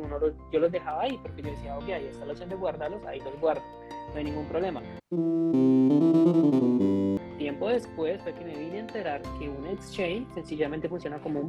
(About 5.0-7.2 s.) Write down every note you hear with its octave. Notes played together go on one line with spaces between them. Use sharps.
F3
E3
C3
D3
E3
E3
F3
E3
D3
C3
B2
G2